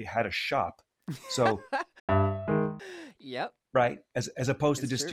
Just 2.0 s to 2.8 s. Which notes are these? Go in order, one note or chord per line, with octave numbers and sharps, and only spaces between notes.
G2 E5
D#3 G#3